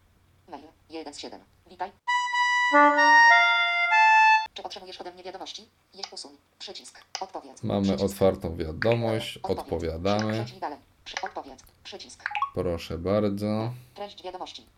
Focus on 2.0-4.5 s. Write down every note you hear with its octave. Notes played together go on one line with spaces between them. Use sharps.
B5
B5
D4
A#5
F5
A5